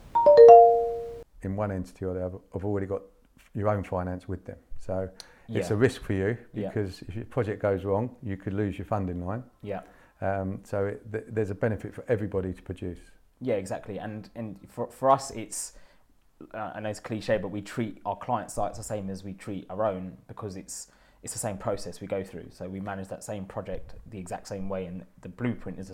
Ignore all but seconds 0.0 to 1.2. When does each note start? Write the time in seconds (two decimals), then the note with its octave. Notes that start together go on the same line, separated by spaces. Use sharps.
0.15 A#5
0.26 D5
0.37 A#4
0.49 F5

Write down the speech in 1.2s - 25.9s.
in one entity or the other have already got your own finance with them. So it's a risk for you Yeah. because if your project goes wrong, you could lose your funding line. Yeah. Um, so it, th- there's a benefit for everybody to produce. Yeah, exactly. And and for, for us, it's uh, I know it's cliche, but we treat our client sites the same as we treat our own because it's it's the same process we go through. So we manage that same project the exact same way, and the blueprint is the